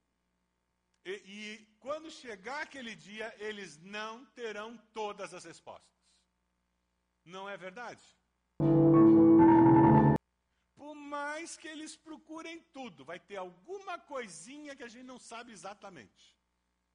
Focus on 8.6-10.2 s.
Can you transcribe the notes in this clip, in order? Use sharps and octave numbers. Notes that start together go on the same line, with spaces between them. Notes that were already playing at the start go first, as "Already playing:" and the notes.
Already playing: G1 E3
E3
A2 C#6
E3
E1 A5
A#5
A5
C#3 A#5
A5
D2 A#5
A5